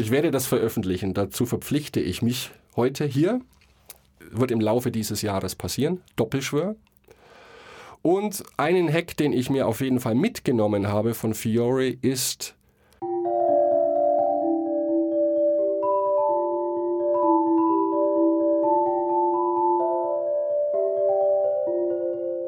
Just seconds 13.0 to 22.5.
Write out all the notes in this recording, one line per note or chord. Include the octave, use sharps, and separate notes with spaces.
F4 G5
D5 F5
E5
D4 D5
D4 E5
D5 F5
D4 G5
E4
D5
E4
D5
D5
G4
D5 B5
D5
A5
F4
F4
F4
D5
B5
E4 A5
E4
B5
G4
D5
E4
D5
F4 A5
F4 G5
F4 A5
F4 B5
F4 A5
C5 E5
D5
D5
D5
G4 E5
D5
G5
D5
C5
F4
C5
C5